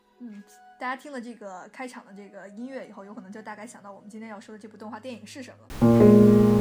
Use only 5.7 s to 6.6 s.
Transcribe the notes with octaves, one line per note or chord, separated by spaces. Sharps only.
A#2
G#3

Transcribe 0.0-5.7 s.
嗯，大家听了这个开场的这个音乐以后，有可能就大概想到我们今天要说的这部动画电影是什么。